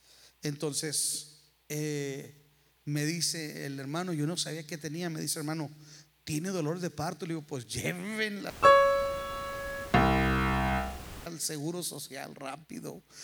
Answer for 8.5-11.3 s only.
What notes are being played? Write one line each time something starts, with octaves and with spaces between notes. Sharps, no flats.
C#5 C#6 E6
C2